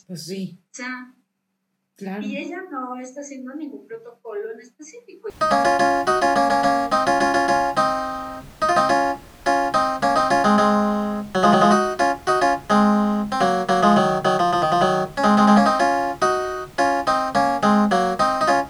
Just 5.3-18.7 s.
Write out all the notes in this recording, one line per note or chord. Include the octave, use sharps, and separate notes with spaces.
D#4
A#3 C#4
C#4 F4
C#4 F4
D#4 F#4
C#4 F4
A#3 C#4
A#3 C#4
A#3 C#4
C4 D#4
C#4 F4
C#4 F4
C#4 F4
C#4 F4
C4 D#4
D#4
F4
C4 D#4
C#4 F4
C#4 F4
C4 D#4
A#3 C#4
C4 D#4
C#4 F4
G#3 C4
G#3 C4
F#3
F3 G#3
D#3 F#3
F3 G#3
D#4 F#4
C#4 F4
D#4 F#4
C#4 F4
G#3 C4
C4
F#3 A#3
F#3 A#3
F3 G#3
D#3 F#3
D#3 F#3
F3
F3
D#3
F3
D#3 F#3
C#4
G#3 C4
G#3 C4
G#3 C4
A#3 C#4
C4 D#4
C#4 F4
D#4 F#4
C#4 F4
C4 D#4
A#3 C#4
G#3 C4
F#3 A#3
C4 D#4
D#4
C#4 F4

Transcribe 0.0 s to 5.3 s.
Pues sí. O sea, y ella no está haciendo ningún protocolo en específico.